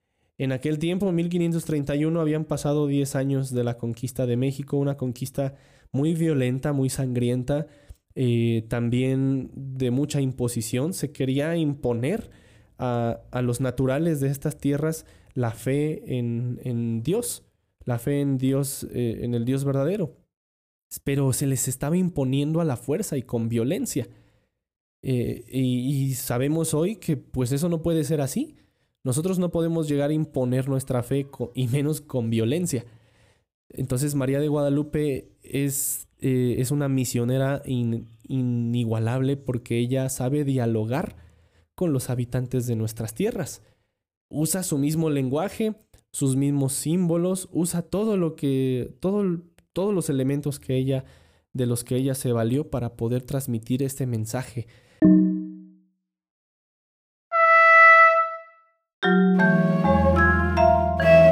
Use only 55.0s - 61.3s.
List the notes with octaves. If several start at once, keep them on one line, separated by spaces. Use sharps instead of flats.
F#3 D#4
E5
F#3 F4 G4
E3 A3 C#5 G6
E2 G#3
F4 E6 G#6
E5 F5 A#5
E3 C#5 E5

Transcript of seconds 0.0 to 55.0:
En aquel tiempo, 1531, habían pasado 10 años de la conquista de México, una conquista muy violenta, muy sangrienta, eh, también de mucha imposición. Se quería imponer a, los naturales de estas tierras la fe en, Dios, la fe en Dios, eh, en el Dios verdadero. Pero se les estaba imponiendo a la fuerza y con violencia. Eh, y, sabemos hoy que pues eso no puede ser así. Nosotros no podemos llegar a imponer nuestra fe y menos con violencia. Entonces María de Guadalupe es, eh, es una misionera inigualable porque ella sabe dialogar con los habitantes de nuestras tierras. Usa su mismo lenguaje, sus mismos símbolos, usa todo lo que, todo, todos los elementos que ella, de los que ella se valió para poder transmitir este mensaje